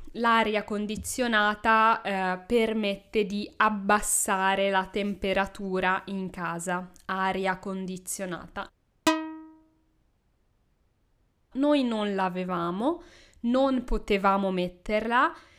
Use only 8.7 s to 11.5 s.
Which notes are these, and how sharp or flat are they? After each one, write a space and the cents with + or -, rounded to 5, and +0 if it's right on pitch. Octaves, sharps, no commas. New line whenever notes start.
D#4 +30 B5 +0 D#6 -10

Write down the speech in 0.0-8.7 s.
l'aria condizionata eh, permette di abbassare la temperatura in casa, aria condizionata.